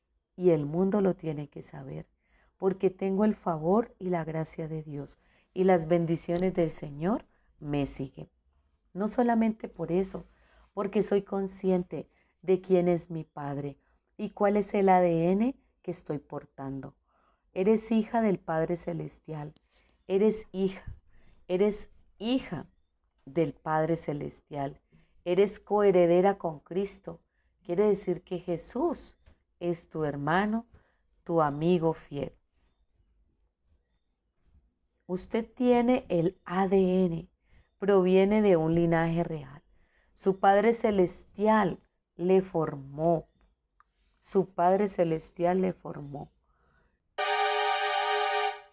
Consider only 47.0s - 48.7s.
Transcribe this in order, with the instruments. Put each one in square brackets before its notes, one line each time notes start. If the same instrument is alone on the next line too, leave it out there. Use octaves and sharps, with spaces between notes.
[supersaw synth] G#4 D5 F#5 G5 A#5 G6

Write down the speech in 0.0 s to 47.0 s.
Y el mundo lo tiene que saber, porque tengo el favor y la gracia de Dios, y las bendiciones del Señor me siguen. No solamente por eso, porque soy consciente de quién es mi Padre y cuál es el ADN que estoy portando. Eres hija del Padre Celestial, eres hija, eres hija del Padre Celestial, eres coheredera con Cristo. Quiere decir que Jesús es tu hermano, tu amigo fiel. Usted tiene el ADN, proviene de un linaje real. Su Padre Celestial le formó. Su Padre Celestial le formó.